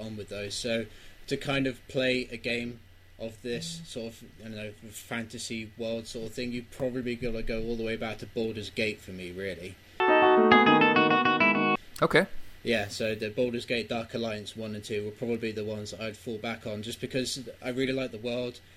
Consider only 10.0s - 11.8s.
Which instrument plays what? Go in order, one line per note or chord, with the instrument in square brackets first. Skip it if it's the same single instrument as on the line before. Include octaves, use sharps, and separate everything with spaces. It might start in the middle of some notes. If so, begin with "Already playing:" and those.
Already playing: [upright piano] F#4 [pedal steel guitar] A4
[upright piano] D#4
F#4
A3
[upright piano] B3 [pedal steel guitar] G#4
[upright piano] D#3 [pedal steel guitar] G#4
[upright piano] D#3 [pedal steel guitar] A4
[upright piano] D#3 [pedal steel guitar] F#4
[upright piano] B3 [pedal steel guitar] F#4
[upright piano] D#3 [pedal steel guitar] F#4
[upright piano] G#3 [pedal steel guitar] E4
[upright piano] D#3 [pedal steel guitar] F#4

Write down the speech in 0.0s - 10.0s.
on with those. So to kind of play a game of this sort of I don't know fantasy world sort of thing, you'd probably got to go all the way back to Baldur's Gate for me, really.